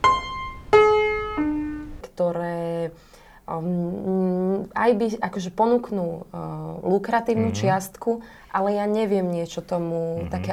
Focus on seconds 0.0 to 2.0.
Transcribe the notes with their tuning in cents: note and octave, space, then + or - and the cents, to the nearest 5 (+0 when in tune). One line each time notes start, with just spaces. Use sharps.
C6 +5
G#4 +40
D4 +40